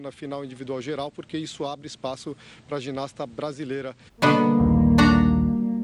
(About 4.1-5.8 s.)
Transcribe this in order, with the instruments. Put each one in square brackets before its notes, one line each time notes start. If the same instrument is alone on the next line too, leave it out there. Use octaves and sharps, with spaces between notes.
[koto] B2 D3 B3 [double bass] G3 A#3
[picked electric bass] A#1 D#2
[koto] D4 F#4 A#5